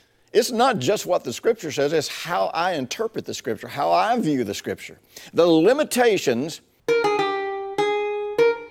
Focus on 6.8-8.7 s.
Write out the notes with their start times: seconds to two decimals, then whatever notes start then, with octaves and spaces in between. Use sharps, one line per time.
6.88 A#4
7.04 G#4
7.19 G4
7.78 G#4
8.38 A#4